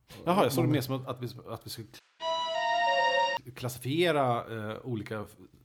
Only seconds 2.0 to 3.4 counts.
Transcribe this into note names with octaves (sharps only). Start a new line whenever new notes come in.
E5 B5
F5 A#5
F5
C#5
C5
C#5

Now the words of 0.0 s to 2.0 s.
Jaha, jag såg det mer som att, vi, att vi ska